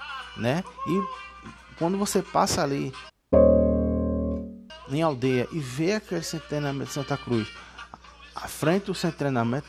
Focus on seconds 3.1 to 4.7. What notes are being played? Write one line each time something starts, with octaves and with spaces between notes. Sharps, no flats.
D#1 C5 C#5 D#5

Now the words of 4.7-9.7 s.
em aldeia e vê aquele centenário de Santa Cruz à frente do centro de treinamento.